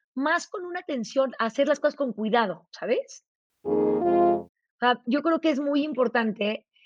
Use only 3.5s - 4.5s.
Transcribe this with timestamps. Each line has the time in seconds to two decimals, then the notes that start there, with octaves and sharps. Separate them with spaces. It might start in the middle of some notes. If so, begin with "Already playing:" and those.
3.64 F2 D#3 A#3 D#4 G#4
4.01 F2 C3 G#3 C4 F4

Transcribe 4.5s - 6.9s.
O sea, yo creo que es muy importante